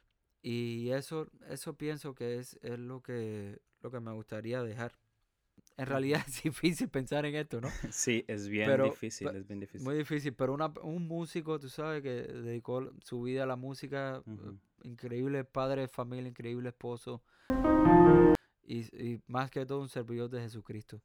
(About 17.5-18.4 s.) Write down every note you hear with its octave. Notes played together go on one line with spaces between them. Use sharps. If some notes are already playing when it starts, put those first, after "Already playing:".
Already playing: C4
D#4
F3
D#3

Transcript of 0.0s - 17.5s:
Y eso, eso pienso que es, es lo que, lo que me gustaría dejar. En realidad es difícil pensar en esto, ¿no? Sí, es bien Pero, difícil, es bien difícil. Muy difícil, pero una, un músico, tú sabes, que dedicó su vida a la música, eh, increíble padre de familia, increíble esposo